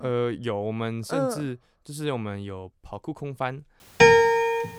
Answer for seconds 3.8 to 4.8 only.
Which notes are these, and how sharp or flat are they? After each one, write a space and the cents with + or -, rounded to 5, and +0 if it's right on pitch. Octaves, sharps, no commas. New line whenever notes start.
A#4 -20 G#5 -45